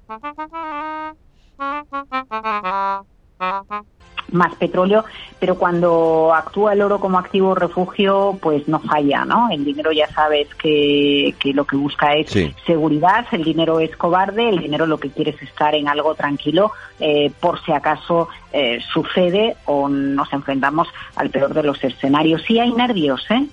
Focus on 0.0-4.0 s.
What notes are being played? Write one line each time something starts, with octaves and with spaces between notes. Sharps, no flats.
A3
D4
D#4
E4
D#4
D4
D#4
C#4
D4
C#4
C4
A3
A3
G#3
F#3
G3
F#3
G3
G#3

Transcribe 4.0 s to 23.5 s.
más petróleo, pero cuando actúa el oro como activo refugio, pues no falla, ¿no? El dinero ya sabes que, que lo que busca es seguridad, el dinero es cobarde, el dinero lo que quiere es estar en algo tranquilo eh, por si acaso eh, sucede o nos enfrentamos al peor de los escenarios. Sí hay nervios, ¿eh?